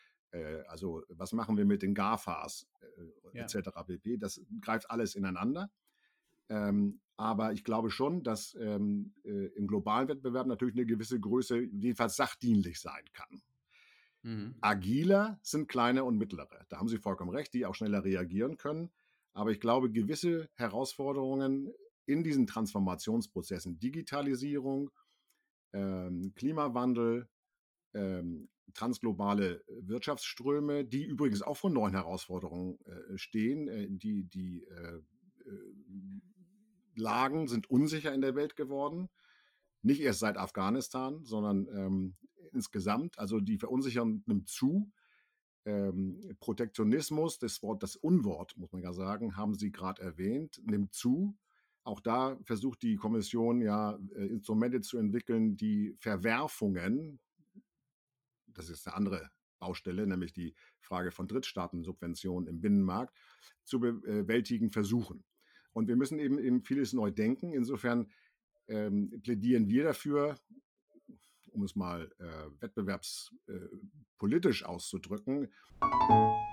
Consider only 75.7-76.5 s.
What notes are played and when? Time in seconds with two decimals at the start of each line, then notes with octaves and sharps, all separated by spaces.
75.82 C#6
75.92 B5
76.01 A5
76.09 A2 G#5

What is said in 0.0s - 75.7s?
Äh, also was machen wir mit den GAFAs äh, ja. etc. pp. Das greift alles ineinander. Ähm, aber ich glaube schon, dass ähm, äh, im globalen Wettbewerb natürlich eine gewisse Größe jedenfalls sachdienlich sein kann. Mhm. Agiler sind kleine und mittlere. Da haben Sie vollkommen recht, die auch schneller reagieren können. Aber ich glaube, gewisse Herausforderungen in diesen Transformationsprozessen, Digitalisierung, ähm, Klimawandel, ähm, transglobale Wirtschaftsströme, die übrigens auch vor neuen Herausforderungen äh, stehen, äh, die, die äh, äh, Lagen sind unsicher in der Welt geworden. Nicht erst seit Afghanistan, sondern ähm, insgesamt. Also die Verunsicherung nimmt zu ähm, Protektionismus, das Wort, das Unwort, muss man ja sagen, haben Sie gerade erwähnt, nimmt zu. Auch da versucht die Kommission ja äh, Instrumente zu entwickeln, die Verwerfungen, das ist eine andere Baustelle, nämlich die Frage von Drittstaatensubventionen im Binnenmarkt, zu bewältigen versuchen. Und wir müssen eben, eben vieles neu denken. Insofern ähm, plädieren wir dafür, um es mal äh, wettbewerbspolitisch äh, auszudrücken,